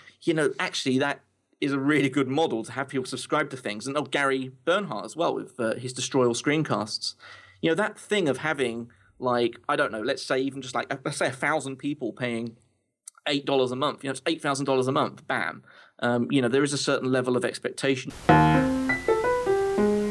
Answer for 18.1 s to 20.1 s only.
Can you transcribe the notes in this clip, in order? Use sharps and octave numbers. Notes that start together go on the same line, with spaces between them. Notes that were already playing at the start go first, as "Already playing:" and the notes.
D#2
C4
B6
A4
B4
G4
G#3